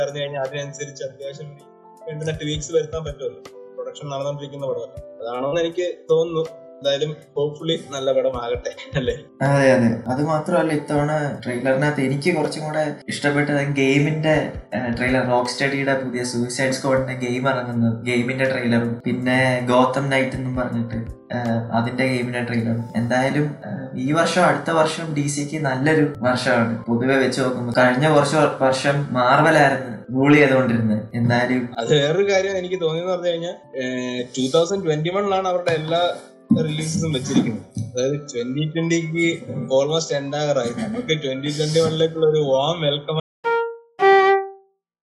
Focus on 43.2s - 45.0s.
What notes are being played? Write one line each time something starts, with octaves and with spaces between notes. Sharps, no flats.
A#4
G4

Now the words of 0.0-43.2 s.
അറിഞ്ഞു കഴിഞ്ഞാൽ അതിനനുസരിച്ച് അത്യാവശ്യം വേണ്ടുന്ന വീക്സ് വരുത്താൻ പറ്റുമല്ലോ. പ്രൊഡക്ഷൻ നടന്നുകൊണ്ടിരിക്കുന്ന പടം. അതാണെന്ന് എനിക്ക് തോന്നുന്നു. എന്തായാലും ഹോപ്പ്ഫുള്ളി നല്ല പടമാകട്ടെ അല്ലേ? അതെ അതെ. അത് മാത്രമല്ല ഇത്തവണ ട്രെയിലറിനകത്ത് എനിക്ക് കുറച്ചും കൂടെ ഇഷ്ടപ്പെട്ടത് ഗെയിമിന്റെ ട്രെയിലർ റോക്ക് സ്റ്റഡിയുടെ പുതിയ സൂയിസൈഡ് സ്ക്വാഡിന്റെ ഗെയിം ഇറങ്ങുന്നത് ഗെയിമിന്റെ ട്രെയിലറും പിന്നെ ഗോത്തം നൈറ്റ് എന്നും പറഞ്ഞിട്ട് അതിന്റെ ഗെയിമിന്റെ ട്രെയിലറും എന്തായാലും ഈ വർഷം അടുത്ത വർഷം ഡി സിക്ക് നല്ലൊരു വർഷമാണ്. പൊതുവെ വെച്ച് നോക്കുമ്പോൾ കഴിഞ്ഞ കുറച്ച് വർഷം മാർവലായിരുന്നു റൂൾ ചെയ്തുകൊണ്ടിരുന്നത് എന്തായാലും അത് വേറൊരു കാര്യം എനിക്ക് തോന്നിയെന്ന് പറഞ്ഞു കഴിഞ്ഞാൽ ടൂ തൗസൻഡ് ട്വന്റി വണ്ണിലാണ് അവരുടെ എല്ലാ റിലീസസും വെച്ചിരിക്കുന്നത് അതായത് ട്വന്റി ട്വന്റിക്ക് ഓൾമോസ്റ്റ് എൻഡാകറായി നമുക്ക് ട്വന്റി ട്വന്റി വണ്ണിലേക്കുള്ള ഒരു വാം വെൽക്കം